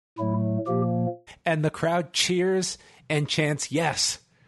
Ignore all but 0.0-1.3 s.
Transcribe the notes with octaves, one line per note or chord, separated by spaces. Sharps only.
A2 F#3 A3 E4
A#2 F3 A#3 G4